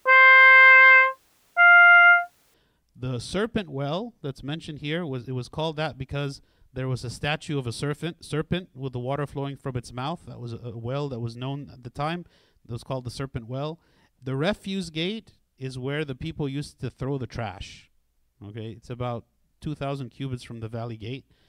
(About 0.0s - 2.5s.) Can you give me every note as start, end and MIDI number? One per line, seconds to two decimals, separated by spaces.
0.08 1.07 72
1.58 2.18 77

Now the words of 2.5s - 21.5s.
The serpent well that's mentioned here was it was called that because there was a statue of a serpent serpent with the water flowing from its mouth. That was a, well that was known at the time. That was called the serpent well. The refuse gate is where the people used to throw the trash. Okay, it's about 2,000 cubits from the valley gate.